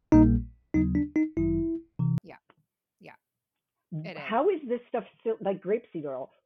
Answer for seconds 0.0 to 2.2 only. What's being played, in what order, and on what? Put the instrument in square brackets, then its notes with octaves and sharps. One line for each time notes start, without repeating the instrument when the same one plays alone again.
[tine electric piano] A#1 A#2 G3 A#3 D#4
D#2 C#3 F#3 B3 D#4
D4
D#4
G1 F#2 D#3 F#3 E4
C3 E3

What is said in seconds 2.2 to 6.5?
Yeah. Yeah. It how is. is this stuff still like grapeseed oil?